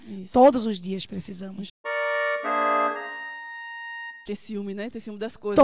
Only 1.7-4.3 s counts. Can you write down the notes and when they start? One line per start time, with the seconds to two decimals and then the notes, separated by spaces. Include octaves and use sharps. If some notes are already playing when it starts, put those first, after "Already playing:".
1.85 A#4 D5 A#5 C#6
2.44 A#3 D4 G#4 C5 E5
2.95 A#5